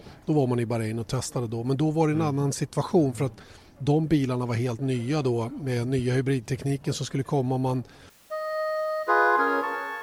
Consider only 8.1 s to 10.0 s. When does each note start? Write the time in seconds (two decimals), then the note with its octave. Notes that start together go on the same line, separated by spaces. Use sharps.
8.31 D#5
9.08 F4 G#4 B4
9.38 C#4 G#4 A#4 C#5
9.63 A5 C#6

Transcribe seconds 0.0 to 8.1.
Då var man i Bahrain och testade då, men då var det en mm. annan situation för att de bilarna var helt nya då med nya hybridtekniken som skulle komma. Man,